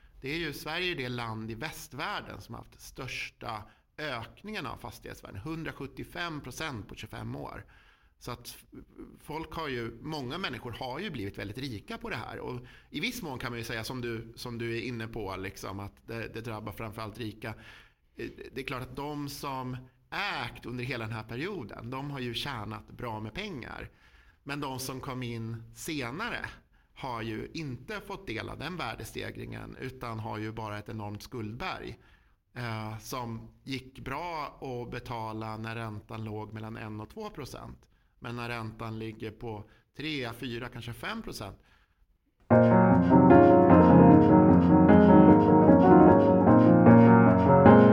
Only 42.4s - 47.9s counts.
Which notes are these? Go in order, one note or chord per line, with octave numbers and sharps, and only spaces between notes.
A#2 C5 D#5
F#3
F2
C3 D#3 F#3
G#2 C#4 F4
F#3
F2 C4 D#4
A#3
C#3 F3 G#3
A#3
G#2
D#3 F#3
F2
D#3 F#3
F2 G#3
D#3 F#3
G#2 A#3
D#3 F#3 A#3
D#4
F2 A#3 C#4
F#4
D#3 F#3 F4
D#4
G#2 A#3 C#4
F#3
C#4
A#2 C4 D#4
F3
A#2 A#3 C#4
F#3
F#2
C#3 F#3
A#2 G#3 C4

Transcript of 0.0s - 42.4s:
Det är ju Sverige är det land i västvärlden som har haft största ökningen av fastighetsvärden. 175 procent på 25 år. Så att folk har ju, många människor har ju blivit väldigt rika på det här. Och I viss mån kan man ju säga som du, som du är inne på, liksom, att det, det drabbar framförallt rika. Eh, det är klart att de som ägt under hela den här perioden, de har ju tjänat bra med pengar. Men de som kom in senare har ju inte fått del av den värdestegringen utan har ju bara ett enormt skuldberg. Eh, som gick bra att betala när räntan låg mellan 1 och 2 procent. Men när räntan ligger på 3, 4, kanske 5 procent